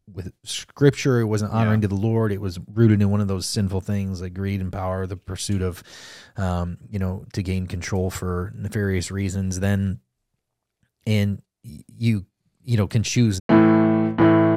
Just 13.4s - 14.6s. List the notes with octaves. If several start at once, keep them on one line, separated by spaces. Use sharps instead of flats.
A2 E3 A3
A2 E3 A3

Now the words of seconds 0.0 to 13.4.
with scripture. It wasn't honoring to the Lord. It was rooted in one of those sinful things like greed and power, the pursuit of, um, you know, to gain control for nefarious reasons. Then, and you, you know, can choose